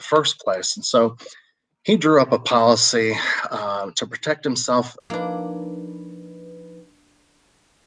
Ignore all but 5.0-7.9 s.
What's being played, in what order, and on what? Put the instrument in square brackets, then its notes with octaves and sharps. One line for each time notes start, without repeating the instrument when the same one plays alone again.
[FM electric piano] F3 D#4 B4 [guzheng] A#3 D4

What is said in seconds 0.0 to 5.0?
first place. And so he drew up a policy uh, to protect himself